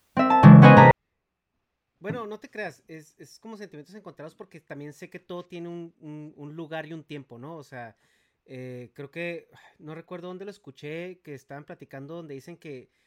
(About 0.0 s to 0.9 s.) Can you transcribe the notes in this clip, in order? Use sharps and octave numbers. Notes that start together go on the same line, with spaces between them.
C4 E5
A5
C#3 E3 G#3 D4
B3 C#4 B4 C5 D#5 G#5
C3 A#3 G#4 A5 A#5 B6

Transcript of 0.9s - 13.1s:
Bueno, no te creas, es, es como sentimientos encontrados porque también sé que todo tiene un, un- un lugar y un tiempo, ¿no? O sea, eh, creo que, no recuerdo dónde lo escuché, que estaban platicando donde dicen que